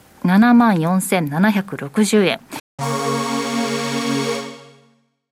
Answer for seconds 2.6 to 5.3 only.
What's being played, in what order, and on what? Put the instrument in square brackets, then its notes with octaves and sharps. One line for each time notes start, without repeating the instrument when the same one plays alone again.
[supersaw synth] C#3 A#3 C#6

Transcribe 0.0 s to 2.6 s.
7万4760円。